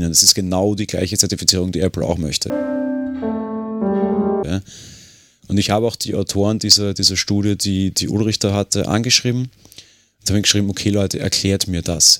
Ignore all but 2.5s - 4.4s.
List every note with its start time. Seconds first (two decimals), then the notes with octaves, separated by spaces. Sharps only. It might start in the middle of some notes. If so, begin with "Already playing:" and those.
Already playing: C4 D4
3.22 A3
3.81 G3
3.92 G#3
4.02 A3
4.12 G#3
4.22 G3